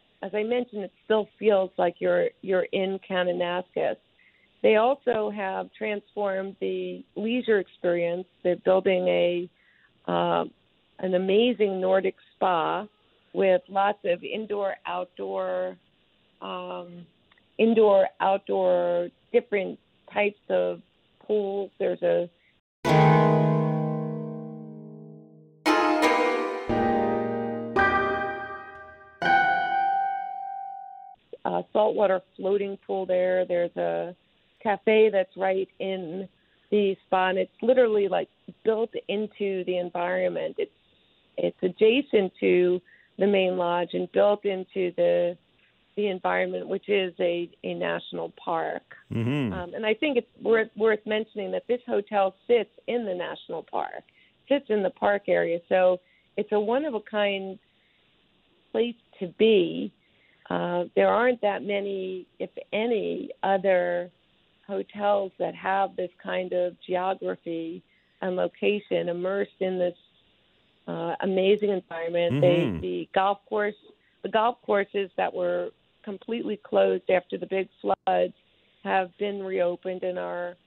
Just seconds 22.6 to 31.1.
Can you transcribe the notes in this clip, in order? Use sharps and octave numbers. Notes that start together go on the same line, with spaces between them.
D#3 G#3 A3 B4
D#4 F4 G#4 A4
A#3 B3 G4
A#2 G#3 D#4 G4
G4 D#5 D6 G6
F#5 G5